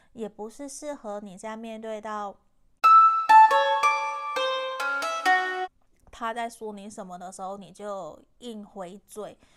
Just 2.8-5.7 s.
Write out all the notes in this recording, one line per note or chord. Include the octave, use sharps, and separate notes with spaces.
E6
A5
C#5
D6
C5
C#4
E5
F#4